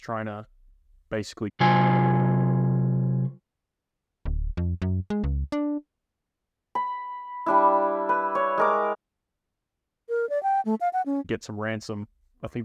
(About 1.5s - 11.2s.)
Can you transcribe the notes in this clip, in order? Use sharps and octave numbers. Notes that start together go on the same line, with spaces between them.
C3 F#3 F4 G#5
D1
F2
F#2
G#3
C#2
D4
B5
G3 D4 E4
B4
C#5
G#3 A#4 D6
A#4
D5
G5
A3
F5
F#5
C#4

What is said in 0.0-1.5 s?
trying to basically